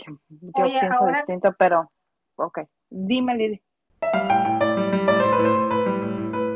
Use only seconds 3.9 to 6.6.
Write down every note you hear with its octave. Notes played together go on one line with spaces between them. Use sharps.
E5
G3 F5
A2 G5
A2 G5
A2 D5
G3
G3
A2 D5
A2 C5
B4
A2
C5
A2
A2 B4
G3
A2
A2
A2 B4